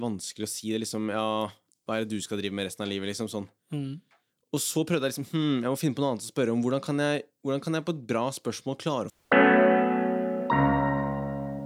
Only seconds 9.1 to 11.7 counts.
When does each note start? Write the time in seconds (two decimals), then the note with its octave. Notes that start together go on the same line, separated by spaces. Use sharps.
9.31 F#3 A3 B3 C#4
10.50 C#2 A#5